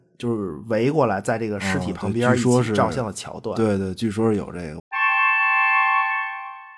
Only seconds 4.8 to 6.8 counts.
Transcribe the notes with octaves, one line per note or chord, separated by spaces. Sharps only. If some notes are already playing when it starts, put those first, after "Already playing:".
G5 A5 C6 C#6